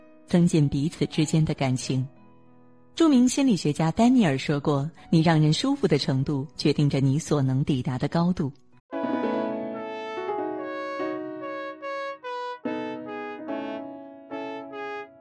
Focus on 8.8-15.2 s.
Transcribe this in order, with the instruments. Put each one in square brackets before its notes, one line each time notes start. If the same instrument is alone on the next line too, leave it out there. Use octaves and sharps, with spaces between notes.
[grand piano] C#4 E4 [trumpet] B4
[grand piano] B3 D#4
C#4
B3 D#4
A3 C#4
C#4 E4
[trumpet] A4
[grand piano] F#4
G#4
D#4 F#4
[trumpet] C#5
[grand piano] D#4 F#4
[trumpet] C#5
C#5
B4
[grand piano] B3 D#4 [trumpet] A4
[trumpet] G#4
[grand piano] D#4
[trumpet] A3 [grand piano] C#4 E4
[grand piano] C#4 E4 [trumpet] A4
[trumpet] G#4